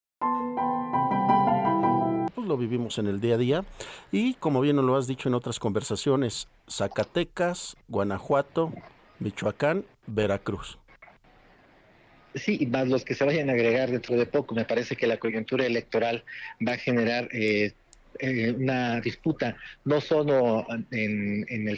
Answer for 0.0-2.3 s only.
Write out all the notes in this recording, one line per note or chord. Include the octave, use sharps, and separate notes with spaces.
B3 A5 C6
B3
B3 G5 B5
B3
C3 G5 B5
G3 G5 B5
G3 G5 B5
G3 F5 A5
E4 G5 B5
B2 G5 B5
E4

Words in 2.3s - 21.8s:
pues lo vivimos en el día a día. Y como bien lo has dicho en otras conversaciones, Zacatecas, Guanajuato, Michoacán, Veracruz. Sí, más los que se vayan a agregar dentro de poco. Me parece que la coyuntura electoral va a generar eh, eh, una disputa no solo en, el